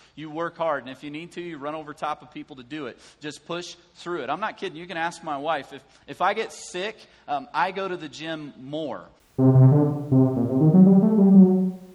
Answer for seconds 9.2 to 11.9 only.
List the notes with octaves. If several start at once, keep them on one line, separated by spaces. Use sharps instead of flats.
C3
C3
D3
C3
A#2
C3
D#3
F#3
G3
A3
G3
F#3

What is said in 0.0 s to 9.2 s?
You work hard. And if you need to, you run over top of people to do it. Just push through it. I'm not kidding. You can ask my wife. If, if I get sick, um, I go to the gym more.